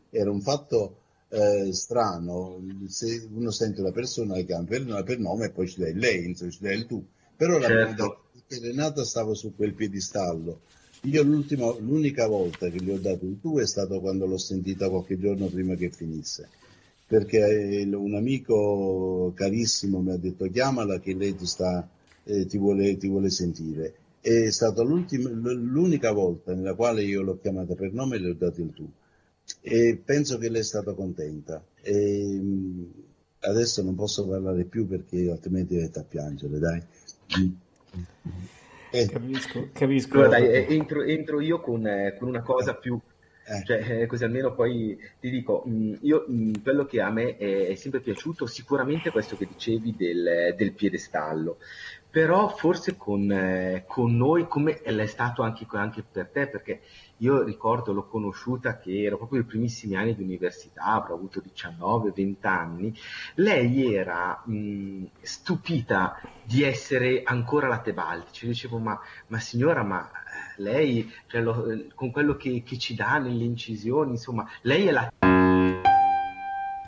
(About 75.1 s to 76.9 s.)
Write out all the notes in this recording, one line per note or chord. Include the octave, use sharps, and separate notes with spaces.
F#2
G5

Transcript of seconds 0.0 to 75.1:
Era un fatto eh, strano, se uno sente una persona che chiama per, per, nome e poi ci dà il lei, insomma, ci dà il tu. Però certo. la perché Renata stava su quel piedistallo. Io l'unica volta che gli ho dato il tu è stato quando l'ho sentita qualche giorno prima che finisse. Perché un amico carissimo mi ha detto chiamala che lei ti, sta, eh, ti, vuole, ti vuole sentire è stata l'unica volta nella quale io l'ho chiamata per nome e le ho dato il tu. E penso che lei è stata contenta. E adesso non posso parlare più perché altrimenti diventa a piangere, dai. Eh. Capisco, capisco. Allora, dai, eh, entro, entro, io con, eh, con una cosa più eh. Cioè, eh, così almeno poi ti dico, mh, io mh, quello che a me è, è, sempre piaciuto, sicuramente questo che dicevi del, del piedestallo, però forse con, eh, con noi, come è stato anche, anche, per te, perché io ricordo, l'ho conosciuta che era proprio i primissimi anni di università, avrà avuto 19-20 anni, lei era mh, stupita di essere ancora la Tebaldi, ci dicevo ma, ma signora, ma lei cioè, lo, con quello che, che, ci dà nelle incisioni, insomma, lei è la